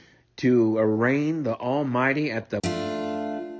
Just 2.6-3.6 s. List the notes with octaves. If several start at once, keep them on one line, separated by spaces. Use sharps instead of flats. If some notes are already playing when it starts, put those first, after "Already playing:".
A3 D4 F4